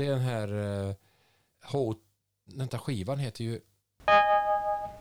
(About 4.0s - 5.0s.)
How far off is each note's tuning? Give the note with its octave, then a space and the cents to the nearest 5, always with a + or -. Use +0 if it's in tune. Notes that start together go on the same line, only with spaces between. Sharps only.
D#5 -15 G#5 -15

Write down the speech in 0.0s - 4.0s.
är den här... Uh, Hot... Vänta, skivan heter ju...